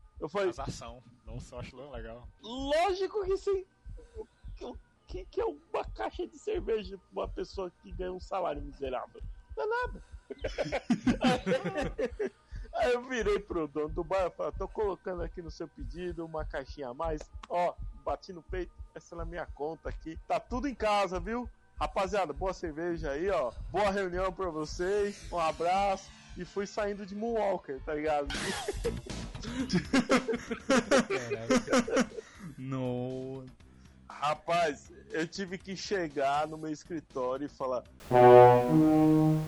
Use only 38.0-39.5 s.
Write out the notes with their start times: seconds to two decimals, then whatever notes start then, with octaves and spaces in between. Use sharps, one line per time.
38.12 B2
38.68 D#3